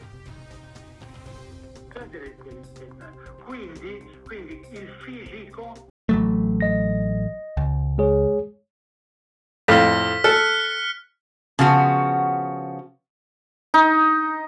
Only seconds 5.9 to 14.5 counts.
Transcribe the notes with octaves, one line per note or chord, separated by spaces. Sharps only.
A1 F#3 A3
D#5 A#6
C#2
G#3 G#4 C#5
F2 A2 F5 F6 B6
A4 F6 F#6 C#7
C#3 F3 B3 F#4
D#4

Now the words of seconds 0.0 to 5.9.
quindi, quindi il fisico,